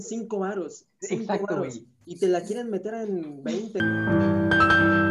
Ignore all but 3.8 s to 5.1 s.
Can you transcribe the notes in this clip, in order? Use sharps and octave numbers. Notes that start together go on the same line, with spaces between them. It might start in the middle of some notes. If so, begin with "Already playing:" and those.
Already playing: A2 E3 G6
G2 E3
G6
E6
G6
G2 E3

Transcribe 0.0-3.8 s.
5 varos. 5 Exacto, varos. güey. Y te la quieren meter en 20.